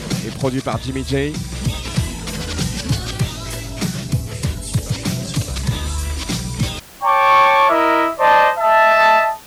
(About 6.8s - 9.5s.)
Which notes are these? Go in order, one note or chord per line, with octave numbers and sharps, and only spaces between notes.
C#5 G5 A5 C#6 D6
E4 A#4 D#5 E5
C5 D5 D#5 A5
D#5 E5 A5